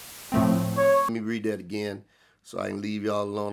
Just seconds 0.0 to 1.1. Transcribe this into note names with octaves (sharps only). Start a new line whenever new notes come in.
A2 F3 A3 C4
C#5